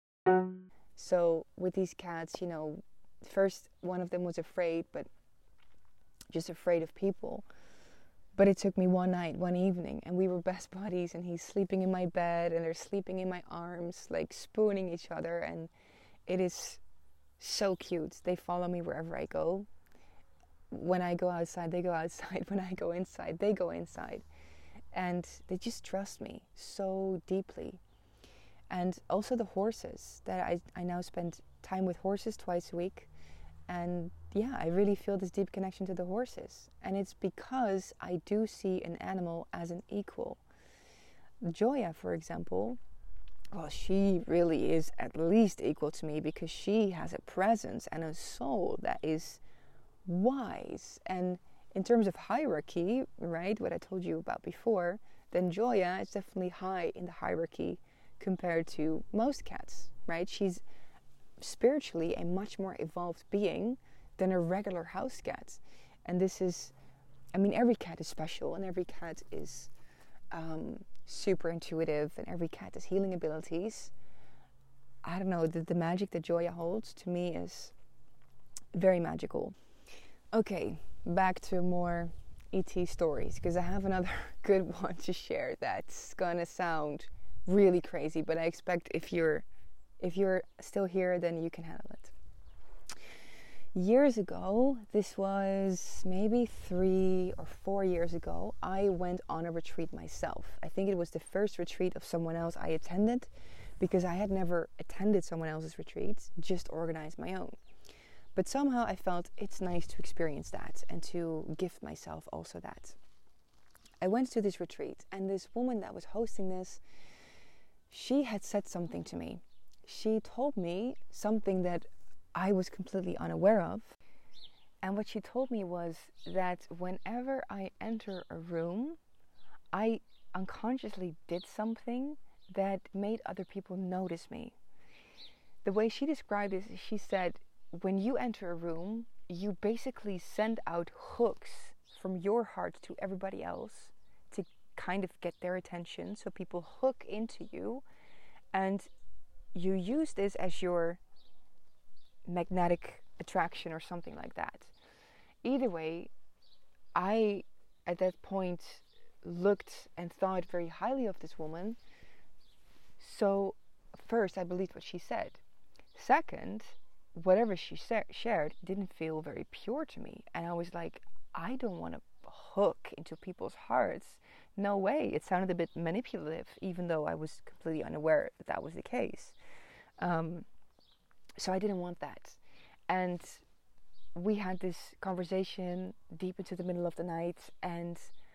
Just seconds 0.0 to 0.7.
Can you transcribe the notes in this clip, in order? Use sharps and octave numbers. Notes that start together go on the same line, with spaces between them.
F#3 F#4